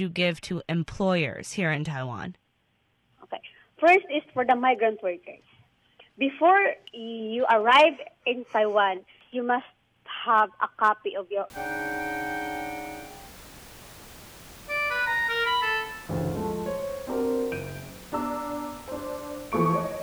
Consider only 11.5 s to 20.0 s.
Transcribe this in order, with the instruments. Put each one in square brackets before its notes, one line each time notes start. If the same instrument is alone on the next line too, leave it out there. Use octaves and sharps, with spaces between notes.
[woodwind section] C#3 D4 D#4 F#5 G5
[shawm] D5
B4
A#5
A#4
B5
A4
[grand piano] A1 D2 C#3
F3 G#3 A3
C5 C#5
C4 D4 F#4 G4 A#4 C5
F#1 G6 D7 D#7
[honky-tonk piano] B3 D4 A#5 E6
D4 C5
E3 F3 A3 C#6 D7
C#5 D#5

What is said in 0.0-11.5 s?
you give to employers here in Taiwan? Okay. First is for the migrant workers. Before you arrive in Taiwan, you must have a copy of your